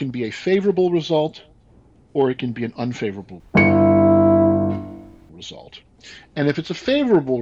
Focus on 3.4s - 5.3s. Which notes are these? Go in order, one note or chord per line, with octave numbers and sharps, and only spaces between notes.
G1 E4 C#7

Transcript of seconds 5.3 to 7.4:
result. And if it's a favorable